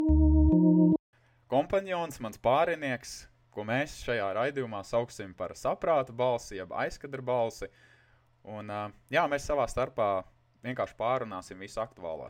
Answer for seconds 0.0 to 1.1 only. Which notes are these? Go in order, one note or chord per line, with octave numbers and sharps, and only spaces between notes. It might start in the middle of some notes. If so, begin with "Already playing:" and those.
Already playing: D#4
D2
F3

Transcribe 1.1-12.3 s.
kompanjons, mans pārinieks, ko mēs šajā raidījumā sauksim par saprāta balsi, jeb aizkadra balsi. Un, jā, mēs savā starpā vienkārši pārunāsim visu aktuālo.